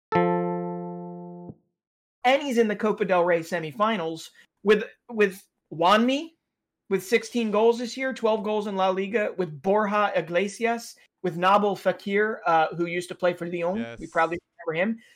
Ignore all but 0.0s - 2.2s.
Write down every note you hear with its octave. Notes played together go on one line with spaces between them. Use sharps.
F3 A4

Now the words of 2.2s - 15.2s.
And he's in the Copa del Rey semifinals with with Juanmi with 16 goals this year, 12 goals in La Liga, with Borja Iglesias, with Nabil Fekir, uh, who used to play for Lyon. Yes. We probably remember him.